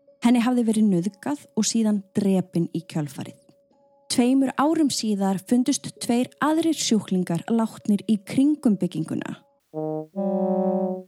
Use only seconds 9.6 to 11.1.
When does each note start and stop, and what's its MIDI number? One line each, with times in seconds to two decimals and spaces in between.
9.74 10.00 51
10.16 10.98 54
10.16 10.96 55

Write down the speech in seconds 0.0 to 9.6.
Henni hafði verið nöðgað og síðan drepin í kjálfarið. Tveimur árum síðar fundust tveir aðrir sjúklingar látnir í kringum bygginguna.